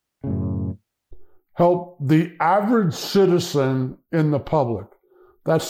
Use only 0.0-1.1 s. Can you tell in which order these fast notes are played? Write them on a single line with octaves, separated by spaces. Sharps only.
C#3 A2 F#2